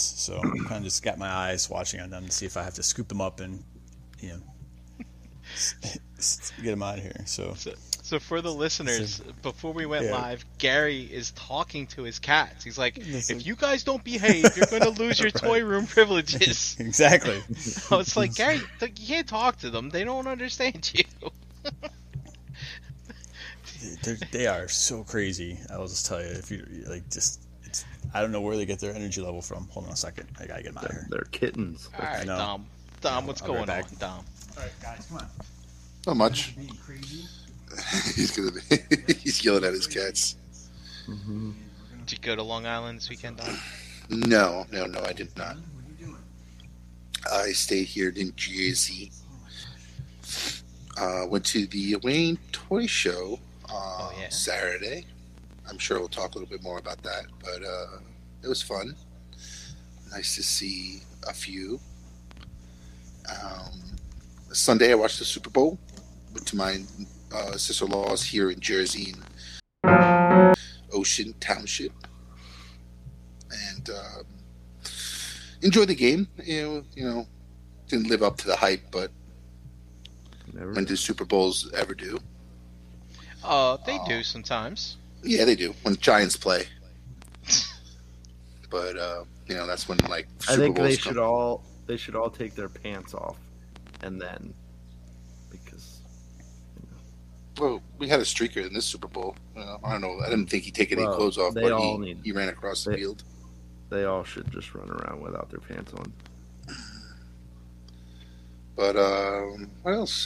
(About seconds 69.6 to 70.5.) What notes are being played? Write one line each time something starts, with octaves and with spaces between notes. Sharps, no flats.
F#3
F3
F#3